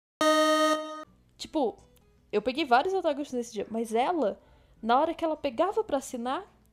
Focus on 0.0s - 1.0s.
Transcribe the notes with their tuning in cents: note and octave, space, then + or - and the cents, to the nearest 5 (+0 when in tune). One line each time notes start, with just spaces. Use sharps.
D#4 -25 D#5 +0